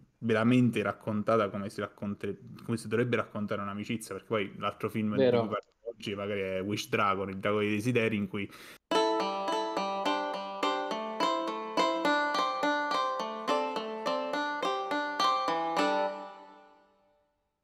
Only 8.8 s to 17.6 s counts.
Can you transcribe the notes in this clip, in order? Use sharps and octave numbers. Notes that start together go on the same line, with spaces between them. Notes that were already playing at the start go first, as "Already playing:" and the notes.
E4 A4
G3
E4 A4
G3
D4 G4 C5
G3
D4 G4 C5
A3
E4 C5
A3
E4 C5
D4
G4 C5
D4
G4 C5
A3
C4 A4 D5
A3
C4 A4 D5
D4
G4 C5
D4
G4 C5
E3
G3 D4 A4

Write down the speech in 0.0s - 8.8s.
veramente raccontata come si, come si dovrebbe raccontare un'amicizia, perché poi l'altro film di cui parliamo oggi magari è Wish Dragon, il drago dei desideri, in cui